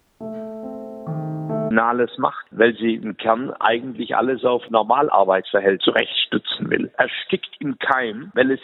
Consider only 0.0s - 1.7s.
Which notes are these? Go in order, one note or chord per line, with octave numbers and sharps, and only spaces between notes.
A3
C4
D#3
A3